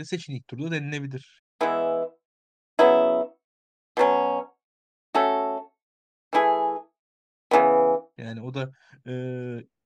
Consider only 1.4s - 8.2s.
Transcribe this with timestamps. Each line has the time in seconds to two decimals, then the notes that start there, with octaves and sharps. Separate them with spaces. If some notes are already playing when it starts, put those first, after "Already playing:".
1.61 E3 G#3 B3 E4
2.79 C#3 F#3 B3 E4
3.97 B2 F#3 C#4
5.15 A3 C#4 F#4 A4
6.33 E3 A3 E4 G#4
7.51 C#3 E3 B3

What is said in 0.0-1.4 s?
de seçin ilk turda denilebilir.